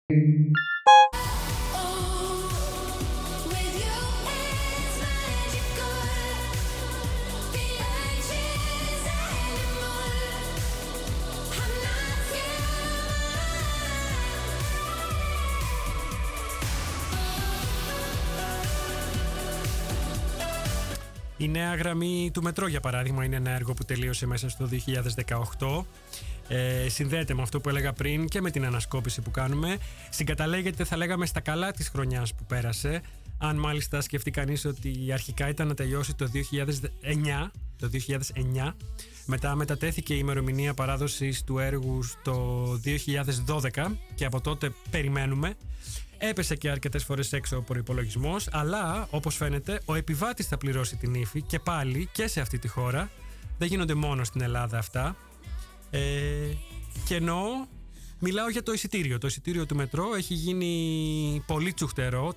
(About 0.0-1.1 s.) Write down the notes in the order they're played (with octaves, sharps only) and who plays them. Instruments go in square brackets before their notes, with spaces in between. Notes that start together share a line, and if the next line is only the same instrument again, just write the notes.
[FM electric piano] D3 D#3
F6 A6
[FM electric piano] C5 [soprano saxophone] G#5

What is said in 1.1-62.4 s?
With you, it's magical. The edges animal. I'm not Η νέα γραμμή του μετρό, για παράδειγμα, είναι ένα έργο που τελείωσε μέσα στο 2018. Ε, συνδέεται με αυτό που έλεγα πριν και με την ανασκόπηση που κάνουμε. Συγκαταλέγεται, θα λέγαμε, στα καλά της χρονιάς που πέρασε. Αν μάλιστα σκεφτεί κανείς ότι αρχικά ήταν να τελειώσει το 2009, το 2009 μετά μετατέθηκε η ημερομηνία παράδοσης του έργου στο 2012 και από τότε περιμένουμε. Έπεσε και αρκετές φορές έξω ο προπολογισμό, αλλά όπως φαίνεται ο επιβάτης θα πληρώσει την ύφη και πάλι και σε αυτή τη χώρα. Δεν γίνονται μόνο στην Ελλάδα αυτά. Ε, και εννοώ Μιλάω για το εισιτήριο. Το εισιτήριο του μετρό έχει γίνει πολύ τσουχτερό.